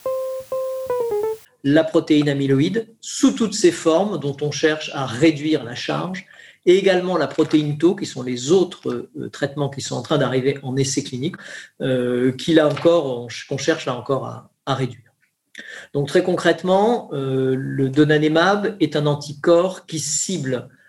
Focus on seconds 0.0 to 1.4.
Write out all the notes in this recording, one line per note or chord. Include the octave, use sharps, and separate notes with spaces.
C5
C5
B4
A#4
G#4
A4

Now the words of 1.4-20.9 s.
la protéine amyloïde sous toutes ses formes dont on cherche à réduire la charge, et également la protéine tau, qui sont les autres euh, traitements qui sont en train d'arriver en essai clinique, euh, encore, qu'on cherche là encore à, réduire. Donc très concrètement, euh, le donanemab est un anticorps qui cible